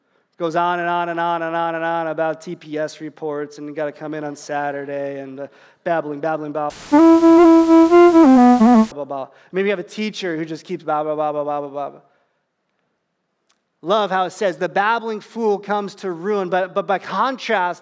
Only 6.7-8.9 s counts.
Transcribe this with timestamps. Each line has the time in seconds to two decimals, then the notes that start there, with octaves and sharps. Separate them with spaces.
6.93 D4
6.99 E4
7.22 E4
7.38 F4
7.44 E4
7.67 E4
7.91 F4
8.14 E4
8.26 C4
8.37 B3
8.60 A3
8.67 B3
8.75 A3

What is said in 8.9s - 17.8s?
blah, blah. Maybe you have a teacher who just keeps blah, blah, blah, blah, blah, blah, blah. love how it says, the babbling fool comes to ruin. But, but by contrast,